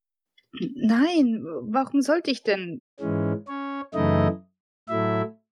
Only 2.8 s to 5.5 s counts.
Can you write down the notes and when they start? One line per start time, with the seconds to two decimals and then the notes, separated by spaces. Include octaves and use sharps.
3.00 G#2 E3 G#3 C#4
3.48 C#4 C#5
3.94 F#2 C#3 E3 A3 D#4 E4 D#5
4.89 A2 F#3 A3 E4 E5